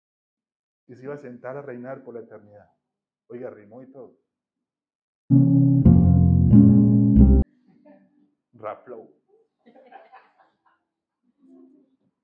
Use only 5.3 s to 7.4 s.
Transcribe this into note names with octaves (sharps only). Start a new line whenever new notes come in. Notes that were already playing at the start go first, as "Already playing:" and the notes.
Already playing: C3 E3 A#3 C#4
F2 C3 F3 A#3
A#2 G#3 C#4
C2 C3 G3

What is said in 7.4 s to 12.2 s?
Raplow.